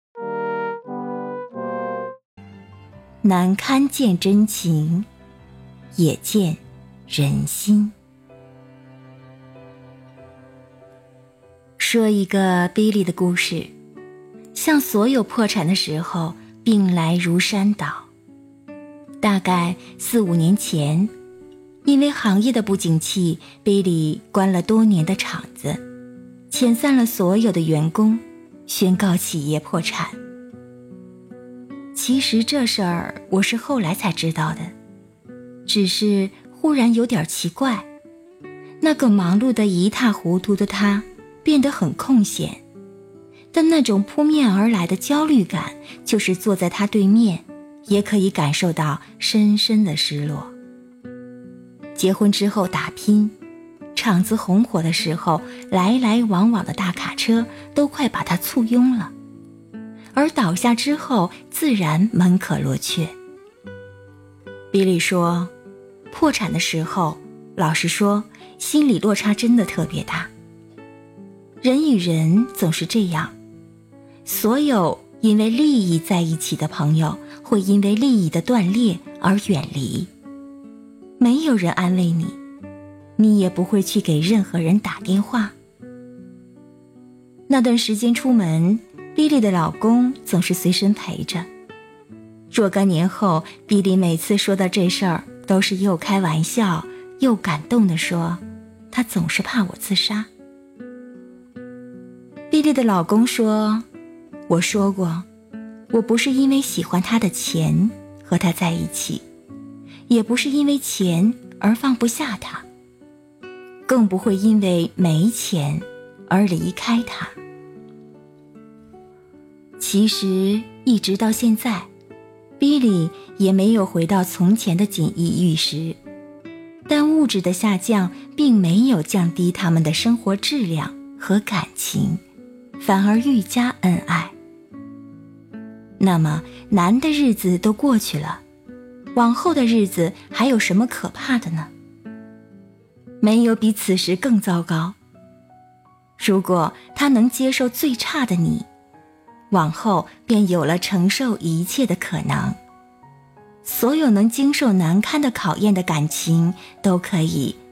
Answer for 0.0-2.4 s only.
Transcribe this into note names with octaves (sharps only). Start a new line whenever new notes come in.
D#3 G3 A#3 A#4
D3 G3 B3 B4
B2 G3 A#3 C5